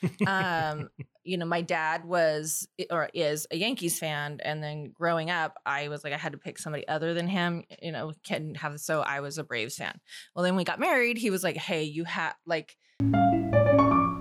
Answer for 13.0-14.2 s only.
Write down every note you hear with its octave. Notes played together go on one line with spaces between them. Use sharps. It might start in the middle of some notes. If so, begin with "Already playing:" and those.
Already playing: A2 C#4
G3 F5
E4
A2 D5
D5
C#4
C#6
F3 D6